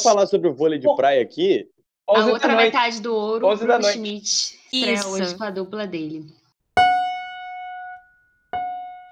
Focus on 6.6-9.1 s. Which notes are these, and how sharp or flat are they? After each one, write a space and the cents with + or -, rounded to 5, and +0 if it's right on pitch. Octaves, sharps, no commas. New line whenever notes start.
F#5 -25
F#5 -35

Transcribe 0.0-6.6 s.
só falar sobre o vôlei de praia aqui, A outra metade do ouro, 11 da Bruno noite. Schmidt. Isso. hoje com a dupla dele.